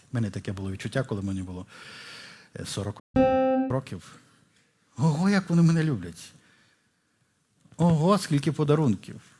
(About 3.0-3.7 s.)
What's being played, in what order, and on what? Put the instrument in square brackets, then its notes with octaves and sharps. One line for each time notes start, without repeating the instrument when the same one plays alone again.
[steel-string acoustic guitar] C4